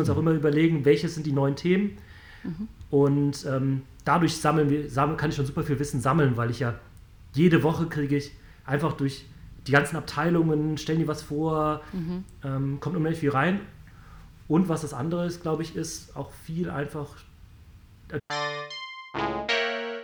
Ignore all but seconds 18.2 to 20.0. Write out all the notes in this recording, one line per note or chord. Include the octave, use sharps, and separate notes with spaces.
D3 D5 C6 A6 A#6 D#7
C6
C#2 A2 G#3
A#3 A#4 C#5 E5 G5 F#6